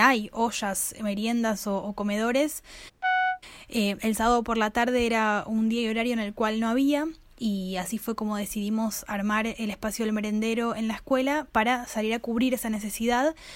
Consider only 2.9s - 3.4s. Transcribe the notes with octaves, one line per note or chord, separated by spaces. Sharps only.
F#5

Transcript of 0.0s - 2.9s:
hay ollas, meriendas o, o comedores,